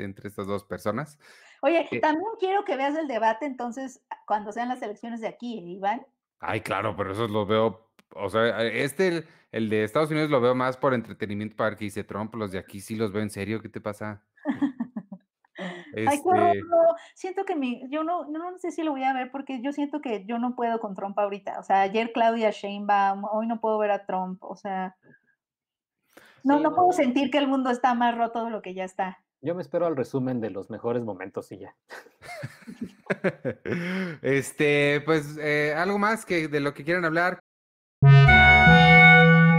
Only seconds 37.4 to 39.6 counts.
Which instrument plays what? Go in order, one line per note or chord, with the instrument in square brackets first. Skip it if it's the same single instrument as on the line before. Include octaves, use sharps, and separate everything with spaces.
[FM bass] C#3
[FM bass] D2 [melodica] F#5
[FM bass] E3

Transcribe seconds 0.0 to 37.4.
entre estas dos personas. Oye, eh, también quiero que veas el debate entonces cuando sean las elecciones de aquí, ¿eh, Iván. Ay, claro, pero eso lo veo, o sea, este, el, de Estados Unidos lo veo más por entretenimiento para que dice Trump, los de aquí sí los veo en serio, ¿qué te pasa? Ay, qué este Siento que mi, yo no, no, sé si lo voy a ver porque yo siento que yo no puedo con Trump ahorita. O sea, ayer Claudia Sheinbaum, hoy no puedo ver a Trump. O sea, no, no puedo sentir que el mundo está más roto de lo que ya está. Yo me espero al resumen de los mejores momentos y ya. este, pues, eh, algo más que de lo que quieran hablar,